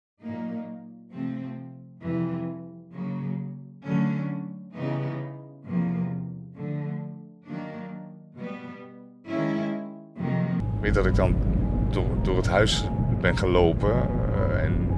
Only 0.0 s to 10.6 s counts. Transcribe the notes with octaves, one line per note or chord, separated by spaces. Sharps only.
A#2 F#3 A#3 D#4
C3 F3 A3 C4
F2 C3 E3 G3
C#3 F#3 A#3
D3 F#3 A3 C#4
C#3 E3 G3 B3 D#4
E2 C3 F3 A#3
D3 F3 A3
D#3 F#3 A#3 D4
B2 G3 B3
D#3 G#3 C#4 E4
F2 C3 D#3 F#3 A#3